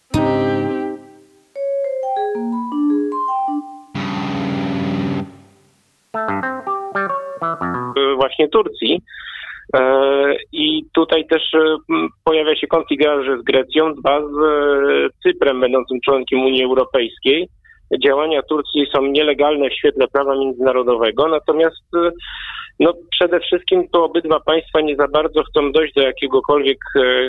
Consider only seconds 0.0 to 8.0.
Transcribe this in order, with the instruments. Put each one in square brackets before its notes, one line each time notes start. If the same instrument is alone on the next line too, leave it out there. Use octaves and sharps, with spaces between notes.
[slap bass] G#2 C#3 D4 [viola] C4 G4 [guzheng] D#4
[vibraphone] C#5
C5
G5
G#4
A#3
B5
D4
G#4
C6
G5
D4
[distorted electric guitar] G2 C#3
[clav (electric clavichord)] A3
G2
C4
G4
G3
C#5
E3
F2
B2